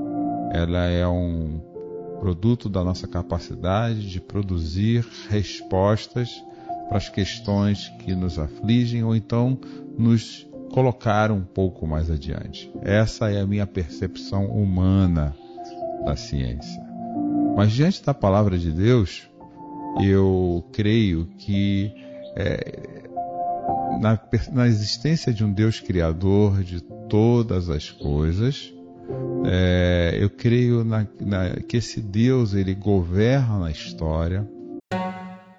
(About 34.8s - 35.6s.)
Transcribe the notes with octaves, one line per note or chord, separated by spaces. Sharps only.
F#3 F#4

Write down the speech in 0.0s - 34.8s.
Ela é um, produto da nossa capacidade de produzir respostas para as questões que nos afligem ou então nos colocar um pouco mais adiante. Essa é a minha percepção humana da ciência. Mas diante da palavra de Deus, eu creio que é, na, na, existência de um Deus criador de todas as coisas, é, eu creio na, na, que esse Deus ele governa a história,